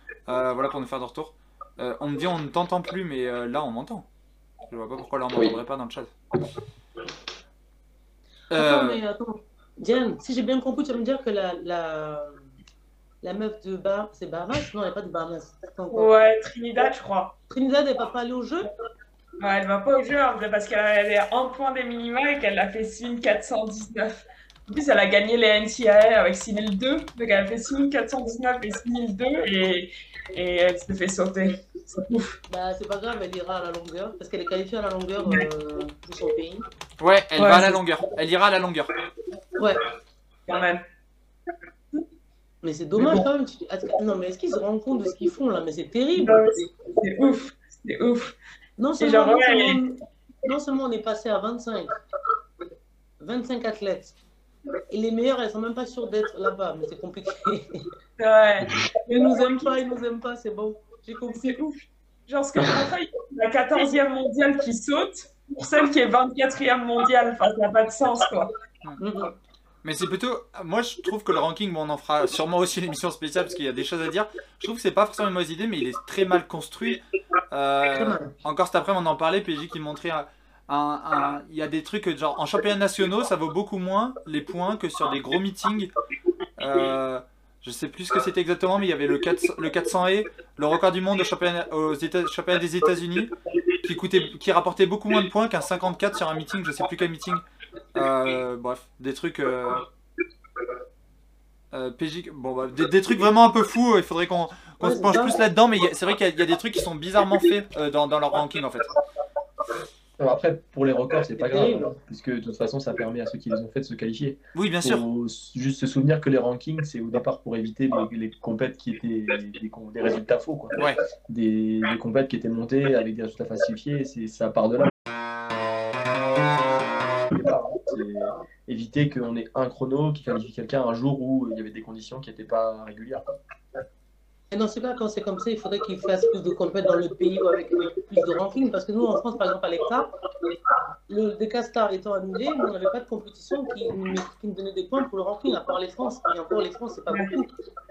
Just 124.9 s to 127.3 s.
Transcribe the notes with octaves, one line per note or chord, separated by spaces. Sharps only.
A#2
A2
B2
B2
C3
D3
C3
A#2
B2